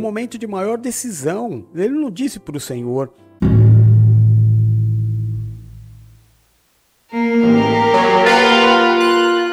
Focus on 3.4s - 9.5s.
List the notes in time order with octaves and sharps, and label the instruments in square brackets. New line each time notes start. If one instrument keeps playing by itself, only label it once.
[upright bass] A1 D#3
[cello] A#3 [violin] A#4
[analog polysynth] A1 [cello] A#3 G4
[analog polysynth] F#3
[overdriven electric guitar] F4 [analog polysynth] B4 F5 F#5
[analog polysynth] F#6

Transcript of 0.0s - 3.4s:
momento de maior decisão, ele não disse para o Senhor: